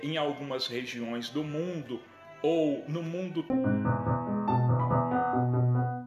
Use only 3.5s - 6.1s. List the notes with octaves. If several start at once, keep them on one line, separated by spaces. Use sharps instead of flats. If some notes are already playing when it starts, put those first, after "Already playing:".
Already playing: C4
G#2
E2
E2
G#3
B2 A5
E2
B5
E2
B3
B2
B2
B3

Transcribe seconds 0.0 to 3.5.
em algumas regiões do mundo ou no mundo